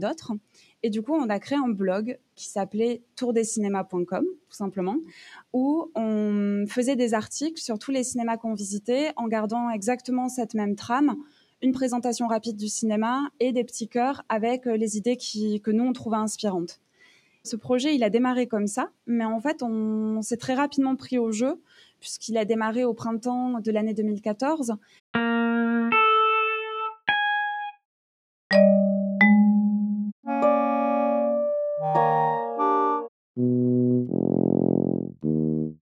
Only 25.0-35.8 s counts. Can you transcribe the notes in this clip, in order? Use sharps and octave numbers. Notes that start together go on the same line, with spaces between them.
A#3
A4
G#5
G3 D5 D#5
G#3
A#3 C#4
D5
D#3
A#3 C#5 G#5 A#5
D4 G4
B2
F1
D#2